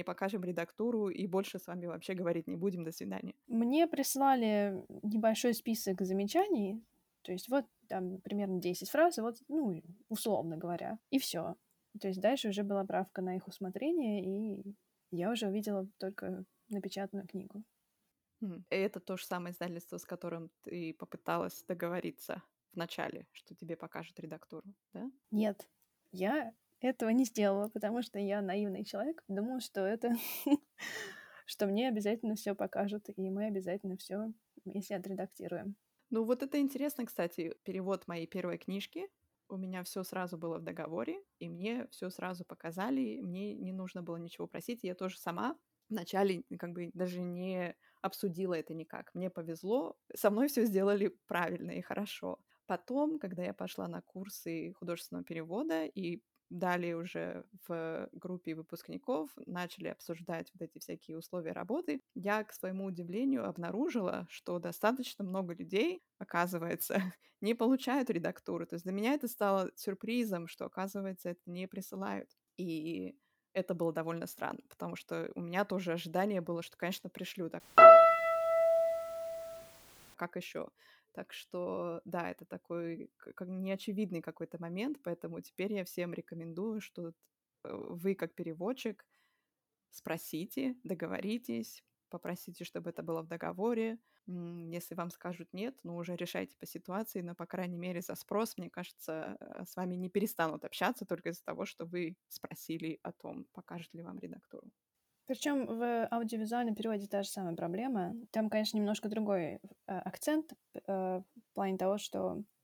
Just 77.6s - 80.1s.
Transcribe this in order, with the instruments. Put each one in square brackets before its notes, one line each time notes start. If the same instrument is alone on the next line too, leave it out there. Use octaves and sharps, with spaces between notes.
[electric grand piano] E5 E6